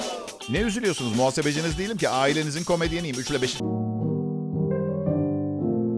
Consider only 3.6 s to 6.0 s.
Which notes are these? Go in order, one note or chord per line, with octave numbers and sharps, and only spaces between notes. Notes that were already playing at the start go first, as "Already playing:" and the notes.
Already playing: A2 F#3 A#3 D#4
D#3 G3 B3
F#2 D#3 G3
C5
C#5
G2 D3 G3 C5 D5
A#2 F3 A3 C4